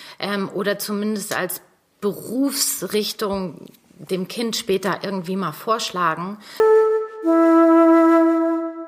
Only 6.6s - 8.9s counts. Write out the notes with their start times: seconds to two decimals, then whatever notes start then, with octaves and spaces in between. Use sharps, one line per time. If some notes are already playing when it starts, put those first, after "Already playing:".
Already playing: A4
7.24 E4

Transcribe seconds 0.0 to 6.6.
ähm, oder zumindest als Berufsrichtung dem Kind später irgendwie mal vorschlagen,